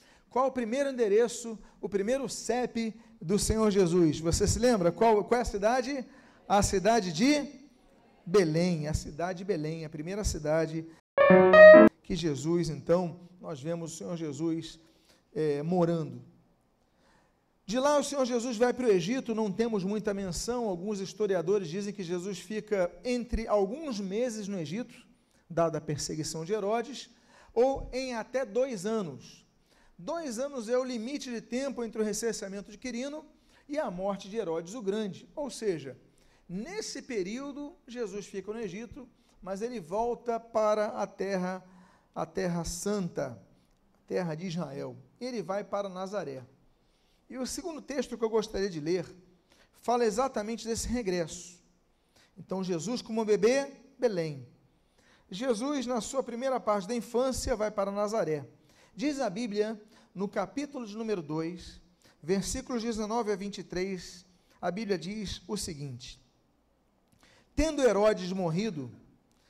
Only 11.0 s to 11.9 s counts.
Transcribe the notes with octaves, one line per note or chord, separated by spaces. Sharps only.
C#5 D5
F#3
D#5
A3 C4 E4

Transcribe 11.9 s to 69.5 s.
que Jesus, então, nós vemos o Senhor Jesus é, morando. De lá o Senhor Jesus vai para o Egito, não temos muita menção, alguns historiadores dizem que Jesus fica entre alguns meses no Egito, dada a perseguição de Herodes, ou em até dois anos. Dois anos é o limite de tempo entre o recenseamento de Quirino e a morte de Herodes o Grande. Ou seja, nesse período, Jesus fica no Egito, mas ele volta para a terra a terra santa, a terra de Israel. Ele vai para Nazaré. E o segundo texto que eu gostaria de ler fala exatamente desse regresso. Então, Jesus, como bebê, Belém. Jesus, na sua primeira parte da infância, vai para Nazaré. Diz a Bíblia, no capítulo de número 2, versículos 19 a 23, a Bíblia diz o seguinte: Tendo Herodes morrido,